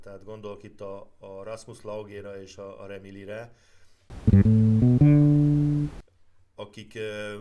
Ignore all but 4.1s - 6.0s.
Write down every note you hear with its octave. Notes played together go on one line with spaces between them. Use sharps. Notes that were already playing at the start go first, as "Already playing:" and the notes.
A2
G2
A2
B2
D3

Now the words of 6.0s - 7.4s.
akik